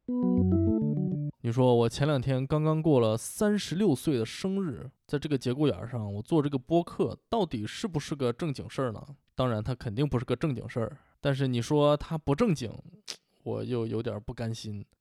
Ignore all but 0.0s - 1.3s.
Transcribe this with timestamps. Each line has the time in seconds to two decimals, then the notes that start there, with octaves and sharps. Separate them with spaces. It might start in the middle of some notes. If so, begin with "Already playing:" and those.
0.08 B3
0.23 F#3
0.37 F#2
0.52 E4
0.67 A3
0.81 D3
0.97 F#3
1.12 D3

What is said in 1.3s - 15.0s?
你说我前两天刚刚过了三十六岁的生日，在这个节骨眼上，我做这个播客到底是不是个正经事儿呢？当然，它肯定不是个正经事儿。但是你说它不正经，我又有点不甘心。